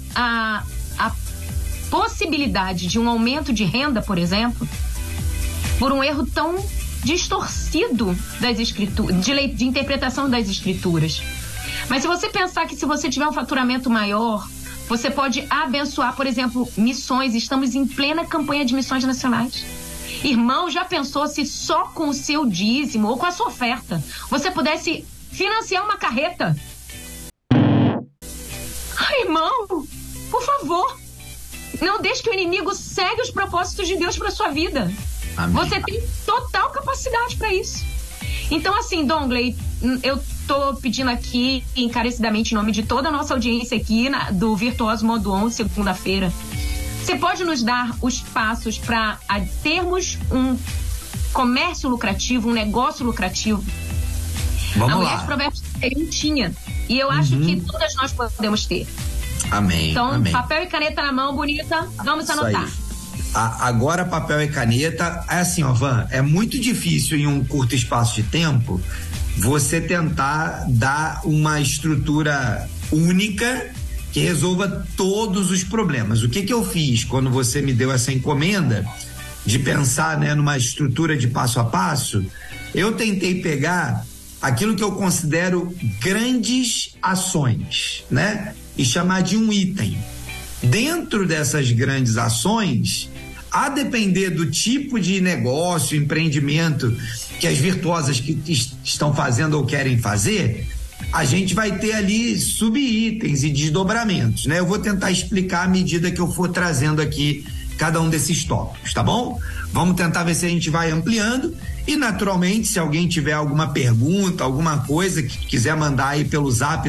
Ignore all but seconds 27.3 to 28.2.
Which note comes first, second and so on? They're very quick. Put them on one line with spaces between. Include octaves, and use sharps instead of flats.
B2 D3 G#2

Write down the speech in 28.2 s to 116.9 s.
Ai, irmão, por favor, não deixe que o inimigo segue os propósitos de Deus para sua vida. Amém. Você tem total capacidade para isso. Então, assim, Dongley, eu tô pedindo aqui encarecidamente em nome de toda a nossa audiência aqui na, do Virtuoso Modo 11, segunda-feira. Você pode nos dar os passos para termos um comércio lucrativo, um negócio lucrativo. Vamos a mulher lá. de provérbios não tinha. E eu acho uhum. que todas nós podemos ter. Amém. Então, amém. papel e caneta na mão, bonita. Vamos Isso anotar. A, agora, papel e caneta, é assim, ó, Van, é muito difícil em um curto espaço de tempo você tentar dar uma estrutura única que resolva todos os problemas. O que que eu fiz quando você me deu essa encomenda? De pensar né, numa estrutura de passo a passo, eu tentei pegar aquilo que eu considero grandes ações, né? E chamar de um item. Dentro dessas grandes ações, a depender do tipo de negócio, empreendimento que as virtuosas que estão fazendo ou querem fazer, a gente vai ter ali subitens e desdobramentos, né? Eu vou tentar explicar à medida que eu for trazendo aqui cada um desses tópicos, tá bom? Vamos tentar ver se a gente vai ampliando e naturalmente se alguém tiver alguma pergunta, alguma coisa que quiser mandar aí pelo zap